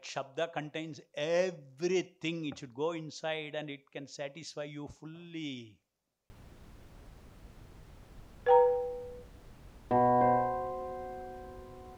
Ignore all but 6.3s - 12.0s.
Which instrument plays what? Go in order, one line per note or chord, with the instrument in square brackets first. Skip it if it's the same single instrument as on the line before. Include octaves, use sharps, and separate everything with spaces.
[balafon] B4 G5 A#5
[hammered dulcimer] B2
C5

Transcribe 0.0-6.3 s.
Shabda contains everything. It should go inside and it can satisfy you fully.